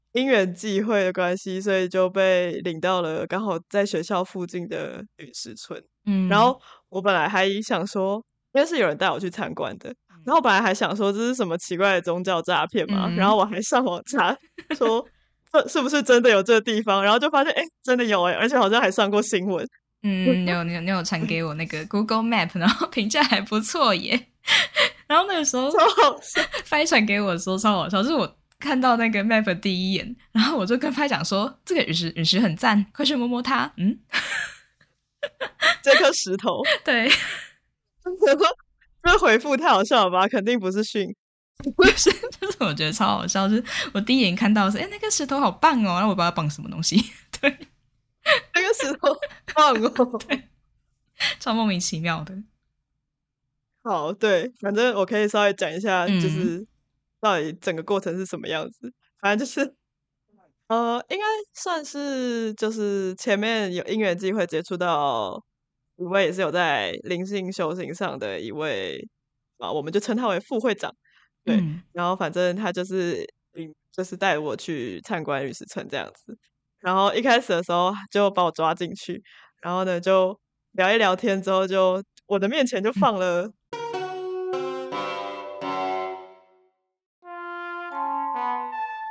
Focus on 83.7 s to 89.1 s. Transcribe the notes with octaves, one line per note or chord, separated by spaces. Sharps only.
A#4
F#4
C4
G2
F#2
F4
C#4 A5 C6
B3
A5